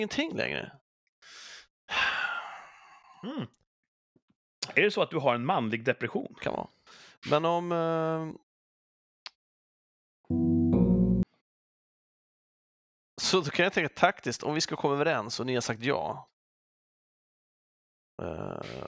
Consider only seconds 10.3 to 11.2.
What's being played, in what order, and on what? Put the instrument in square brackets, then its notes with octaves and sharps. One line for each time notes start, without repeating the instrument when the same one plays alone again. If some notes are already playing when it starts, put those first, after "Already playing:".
Already playing: [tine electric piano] F#2 E3 B3 E4
A#1 A#2 F#3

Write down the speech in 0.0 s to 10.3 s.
ingenting längre. Mm. Är det så att du har en manlig depression? Kan vara. Men om... Eh...